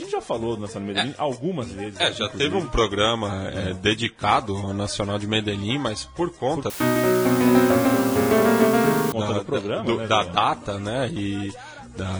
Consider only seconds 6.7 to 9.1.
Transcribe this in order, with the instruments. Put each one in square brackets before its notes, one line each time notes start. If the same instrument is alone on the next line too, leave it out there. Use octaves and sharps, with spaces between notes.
[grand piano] B2 D#4
D#4
F#3
B2 C4
B3
F#3
C4
A#2 C#4
C4
G3
A#2 G#3
A3
G3
A#3
C3 A3
A#3
D#3 G#3 A3